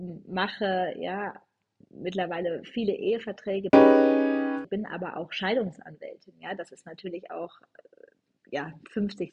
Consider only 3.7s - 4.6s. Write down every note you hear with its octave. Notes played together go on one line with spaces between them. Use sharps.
C#4 D#4 G4 G#4 B4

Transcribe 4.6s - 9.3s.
bin aber auch Scheidungsanwältin. Ja, das ist natürlich auch äh, ja, 50,